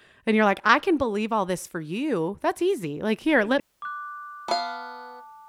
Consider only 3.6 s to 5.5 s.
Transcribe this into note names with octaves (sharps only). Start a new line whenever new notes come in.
D6 F#6
B3 F5 A5